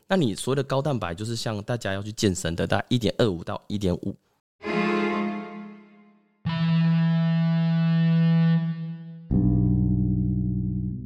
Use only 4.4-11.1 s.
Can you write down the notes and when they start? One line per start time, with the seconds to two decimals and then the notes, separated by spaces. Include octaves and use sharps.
4.64 F3 G#3 A3 D#4 F4 G#4
6.46 E3 B5
9.31 B1 G2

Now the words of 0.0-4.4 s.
那你所谓的高蛋白，就是像大家要去健身的，大概一点二五到一点五。